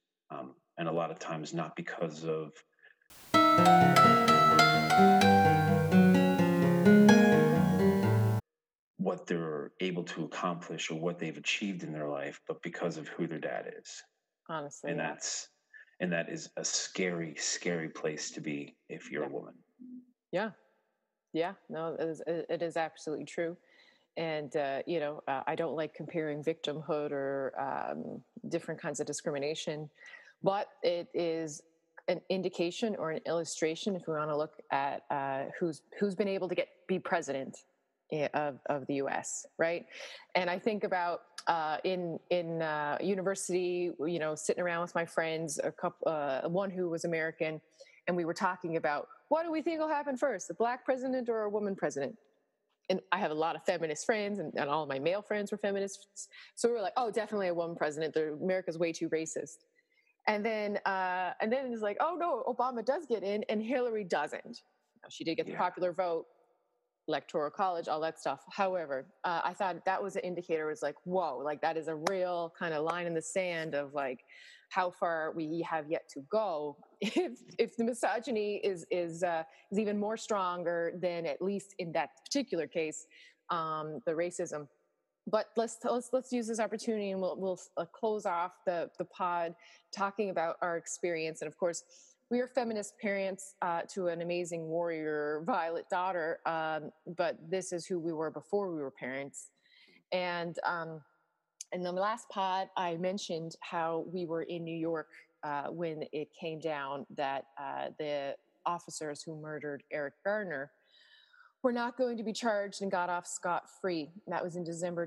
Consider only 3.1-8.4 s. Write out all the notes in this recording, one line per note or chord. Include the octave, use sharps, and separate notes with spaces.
D#4 E5
F3
F#5
C#3
E5
A#3
D#2 E5
D#3
F5
D#2
F#5
G3
G2 G5
D#3
G2
F#3
C#4
F3
C#3
G#3
A#3 G#5
D#3
F#2
G3
A2